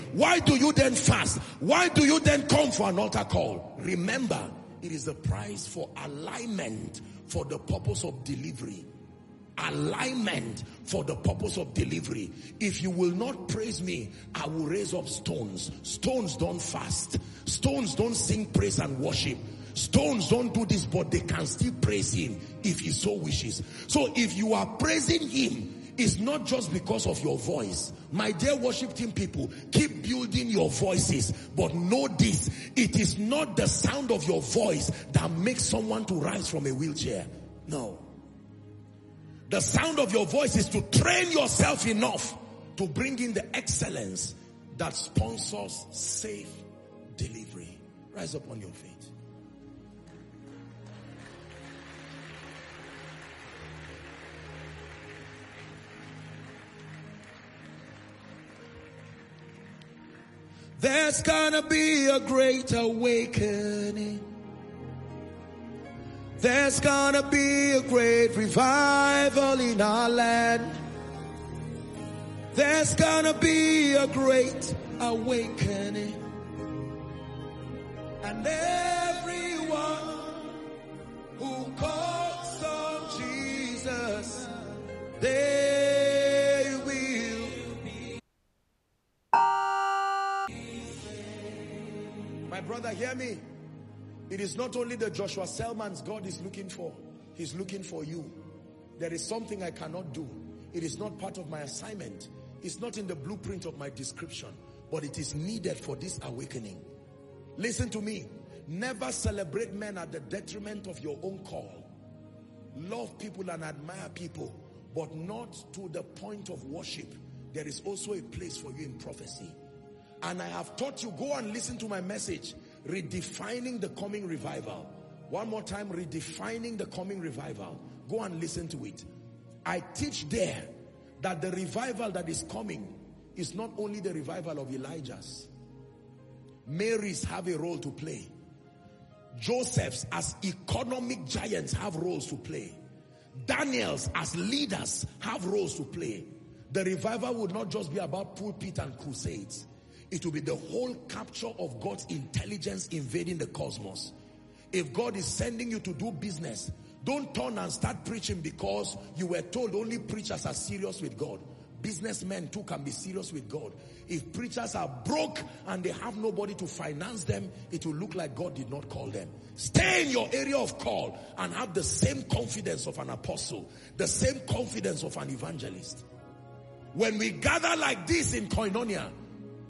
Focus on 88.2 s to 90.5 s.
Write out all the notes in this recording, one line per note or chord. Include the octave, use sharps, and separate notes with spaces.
G4 A#5 F6 F#6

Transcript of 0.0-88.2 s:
Why do you then fast? Why do you then come for an altar call? Remember, it is the price for alignment for the purpose of delivery. Alignment for the purpose of delivery. If you will not praise me, I will raise up stones. Stones don't fast. Stones don't sing praise and worship. Stones don't do this, but they can still praise him if he so wishes. So if you are praising him, it's not just because of your voice. My dear worship team people, keep building your voices, but know this, it is not the sound of your voice that makes someone to rise from a wheelchair. No. The sound of your voice is to train yourself enough to bring in the excellence that sponsors safe delivery. Rise up on your feet. There's gonna be a great awakening. There's gonna be a great revival in our land. There's gonna be a great awakening. And everyone who calls on Jesus, they